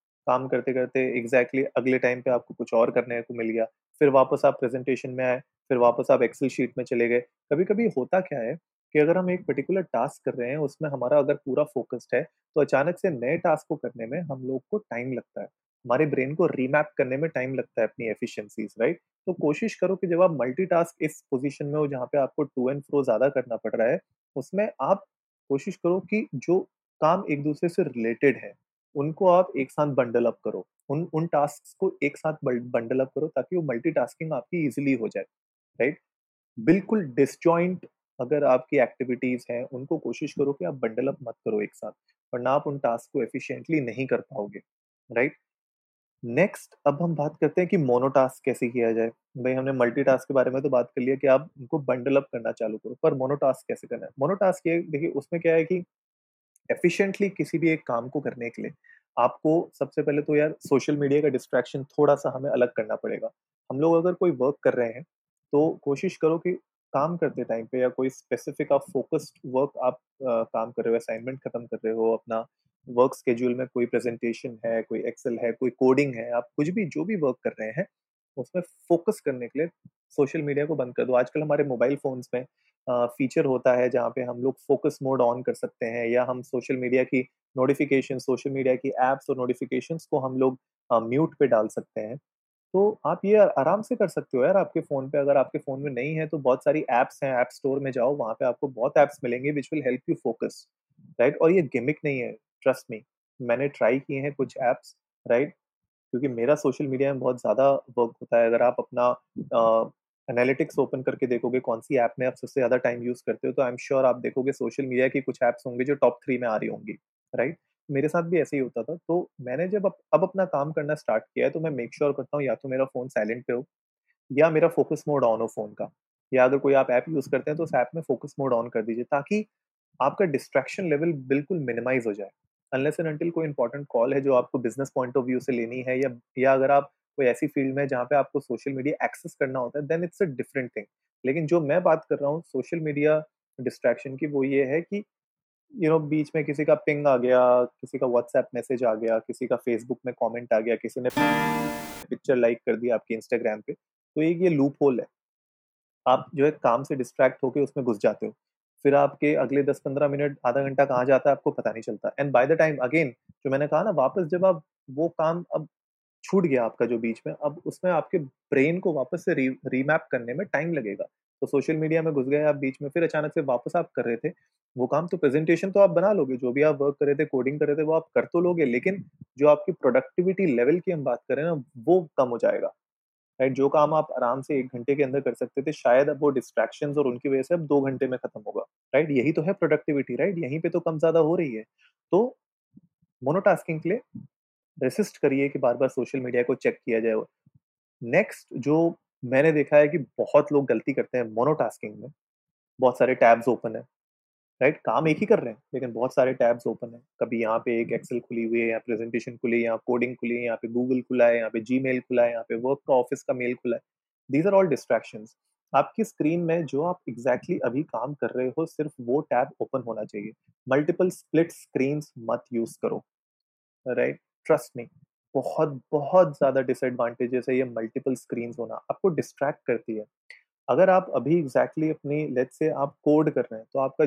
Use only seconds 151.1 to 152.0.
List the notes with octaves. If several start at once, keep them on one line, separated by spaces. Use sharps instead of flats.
D#3 G3 A#3 D4